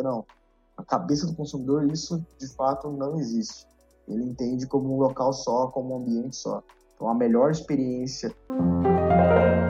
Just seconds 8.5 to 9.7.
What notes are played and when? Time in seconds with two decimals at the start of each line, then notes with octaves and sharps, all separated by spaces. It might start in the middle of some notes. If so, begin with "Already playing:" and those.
Already playing: C4
8.59 F2
8.84 F2 G4
8.98 D#5
9.10 F2 F5
9.19 C5
9.23 D#5
9.31 A#4
9.36 A#3 C5